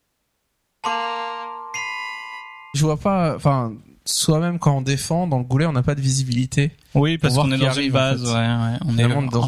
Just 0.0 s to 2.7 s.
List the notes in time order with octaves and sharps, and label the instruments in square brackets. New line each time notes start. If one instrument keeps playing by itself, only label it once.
[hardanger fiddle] A#3 [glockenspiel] A5 C6 D6
[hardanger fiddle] B5 [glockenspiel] C7 D#7 F7